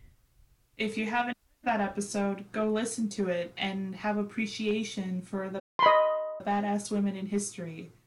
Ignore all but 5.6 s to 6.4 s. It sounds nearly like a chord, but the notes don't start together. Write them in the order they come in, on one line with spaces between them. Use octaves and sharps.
C6 B5 D#5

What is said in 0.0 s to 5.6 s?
If you haven't heard that episode, go listen to it and have appreciation for the